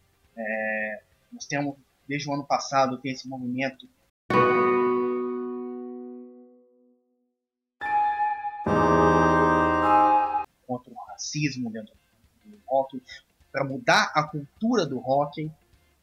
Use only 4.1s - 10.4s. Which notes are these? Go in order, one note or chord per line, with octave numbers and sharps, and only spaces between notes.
B3 F#4
G#5 A6 D7
E2 D#4 G4 G#4 C5
G#5 D#6 E6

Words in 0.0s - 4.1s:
é, nós temos, desde o ano passado, tem esse movimento